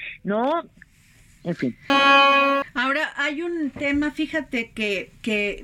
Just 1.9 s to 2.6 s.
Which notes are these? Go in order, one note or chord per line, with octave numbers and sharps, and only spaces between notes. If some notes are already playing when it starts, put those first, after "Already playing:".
Already playing: C#4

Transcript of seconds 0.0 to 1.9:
¿no? En fin.